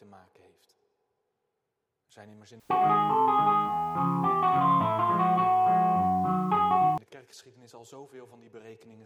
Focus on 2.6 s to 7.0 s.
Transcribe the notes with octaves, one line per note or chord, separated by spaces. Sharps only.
F#4
D#3 G#3
G#4
C3 A4
G#4
D#3 G#3
G#4
E2
C#3 F3
E2 G4
F#4
C#3 F3
F4
A2 E4
F4
F3 G#3
F#4
A2 F#4
F3 G#3
F#2
D#3 F#3
F#2 G#4
F#4
D#3